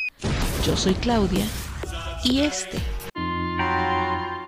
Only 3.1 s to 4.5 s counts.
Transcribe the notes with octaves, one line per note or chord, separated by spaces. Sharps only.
F2 D#4 F4
F#3 F#4 G5 A#5 B5